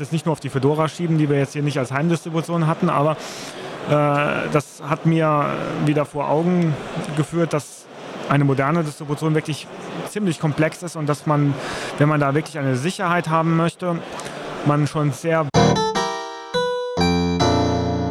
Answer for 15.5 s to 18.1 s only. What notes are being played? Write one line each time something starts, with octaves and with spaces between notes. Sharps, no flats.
D#2 A#2 C#3 G3 B3 C4
A4
E4 G4 A#4
B4
F2 G5
A#1 F2 C#3 D4 E5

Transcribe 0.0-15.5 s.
jetzt nicht nur auf die Fedora schieben, die wir jetzt hier nicht als Heimdistribution hatten, aber äh, das hat mir wieder vor Augen geführt, dass eine moderne Distribution wirklich ziemlich komplex ist und dass man, wenn man da wirklich eine Sicherheit haben möchte, man schon sehr